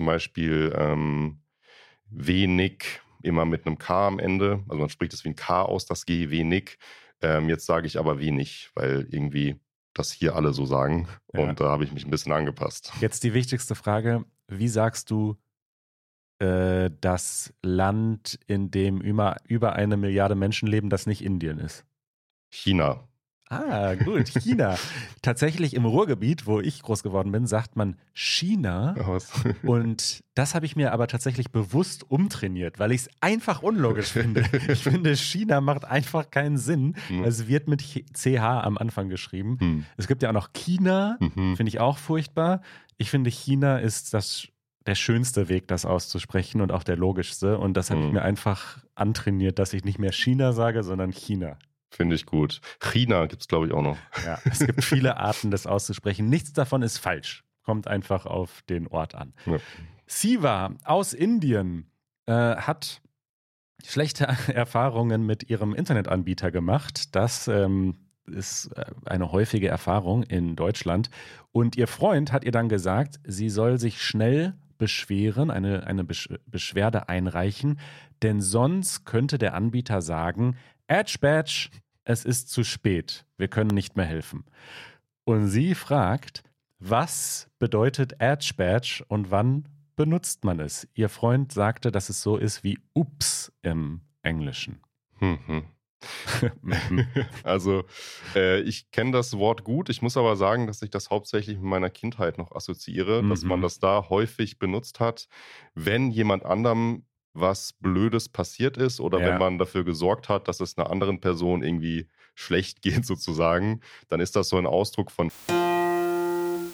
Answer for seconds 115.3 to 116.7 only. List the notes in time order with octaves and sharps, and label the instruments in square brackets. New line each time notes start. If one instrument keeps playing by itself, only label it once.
[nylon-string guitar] F3